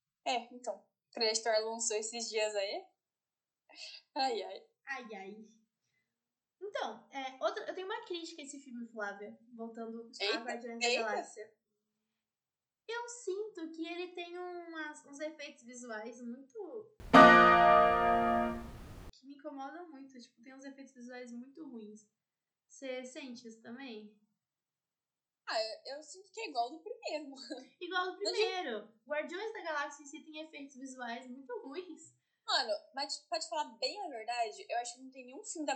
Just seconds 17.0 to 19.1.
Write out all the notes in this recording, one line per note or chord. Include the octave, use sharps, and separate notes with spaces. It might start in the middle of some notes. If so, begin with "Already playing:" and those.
F3 A#3 D#5 D6 F#6 A#6